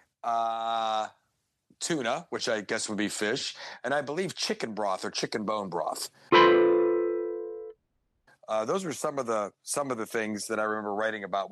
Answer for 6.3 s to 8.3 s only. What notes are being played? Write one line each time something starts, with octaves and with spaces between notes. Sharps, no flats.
F4 A4 B4 C5 B5 C6